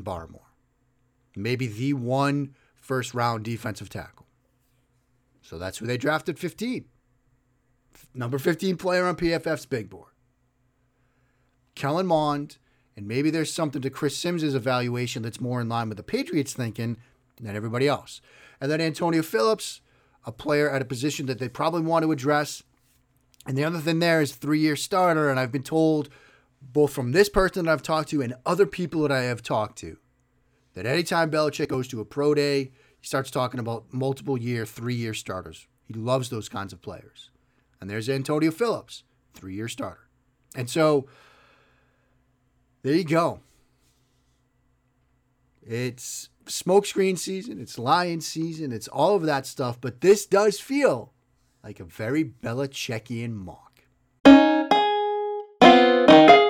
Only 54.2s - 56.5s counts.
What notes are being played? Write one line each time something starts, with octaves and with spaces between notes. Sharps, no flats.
C#4 D#4
G#4
B3 C4 E4 F4
D#3 F#3 D#4
G#4 F5